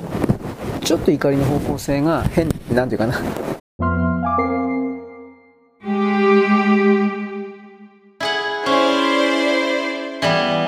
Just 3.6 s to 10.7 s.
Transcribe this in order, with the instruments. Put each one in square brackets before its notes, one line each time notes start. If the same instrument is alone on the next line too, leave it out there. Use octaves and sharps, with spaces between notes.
[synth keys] F2 F3 B3 E5 C6 F6
F5 G#5 D6
C4 A#4 C7
[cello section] G#3 G4
[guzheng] E4 G#4 F#5
[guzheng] C#4 [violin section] E4 C5 D5
[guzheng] E3 G3 B3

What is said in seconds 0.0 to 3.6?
ちょっと怒りの方向性が変、なんていうかな、